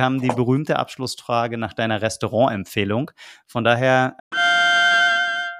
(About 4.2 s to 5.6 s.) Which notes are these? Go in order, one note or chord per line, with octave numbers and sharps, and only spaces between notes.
F5 G6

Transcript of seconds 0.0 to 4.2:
haben die berühmte Abschlussfrage nach deiner Restaurantempfehlung. Von daher